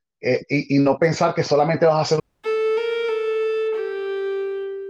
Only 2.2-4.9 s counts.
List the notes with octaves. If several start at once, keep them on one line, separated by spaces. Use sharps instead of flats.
A4
A#4
A4
G4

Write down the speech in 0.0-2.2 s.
eh, y, y, no pensar que solamente vas a ser